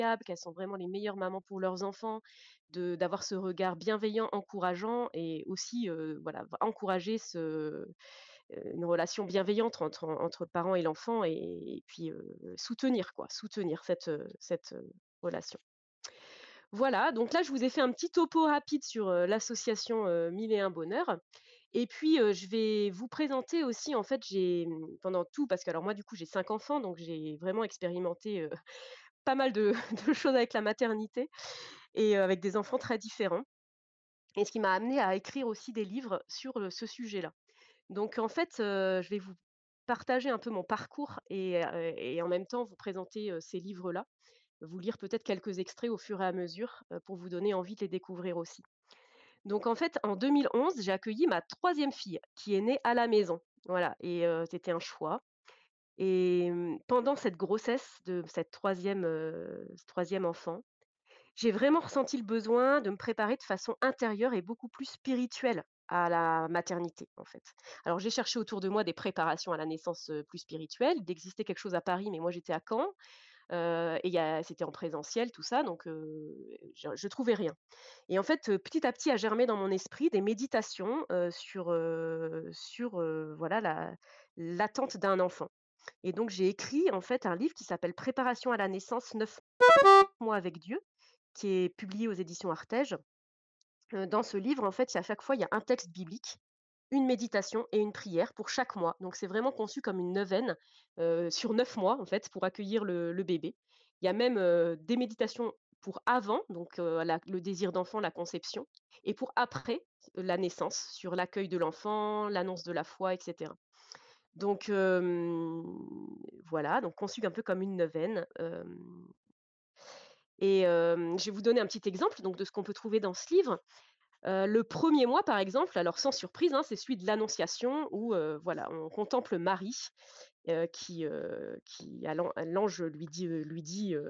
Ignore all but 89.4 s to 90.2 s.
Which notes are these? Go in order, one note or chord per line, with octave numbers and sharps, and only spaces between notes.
B4
E5
C#5
G4